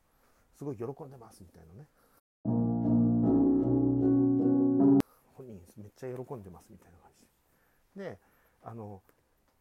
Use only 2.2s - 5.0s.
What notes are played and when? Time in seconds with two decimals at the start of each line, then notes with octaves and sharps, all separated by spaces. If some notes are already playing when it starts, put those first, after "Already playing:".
2.45 A#1 A#2 A#3
2.84 A#1 A#2 A#3
3.23 B1 B2 F#3 C#4
3.62 B1 B2 F#3 C#4
4.01 B2 F#3 C#4 F#4
4.39 B2 F#3 C#4 F#4
4.79 C#3 G3